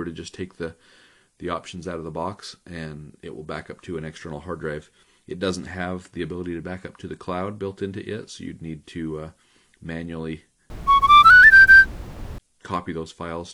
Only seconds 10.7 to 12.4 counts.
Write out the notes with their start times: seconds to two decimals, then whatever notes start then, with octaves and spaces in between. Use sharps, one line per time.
10.88 C#6
11.02 C#6
11.08 D6
11.24 E6
11.30 F#6
11.44 A6
11.52 G6
11.68 G6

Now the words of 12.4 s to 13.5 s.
copy those files